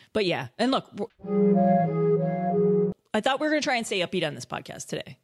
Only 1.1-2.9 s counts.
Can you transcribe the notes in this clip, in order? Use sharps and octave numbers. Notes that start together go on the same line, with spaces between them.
F3 G3 G#4
C#5 F5
E3 F#3 G#4
C#5 F5
G#4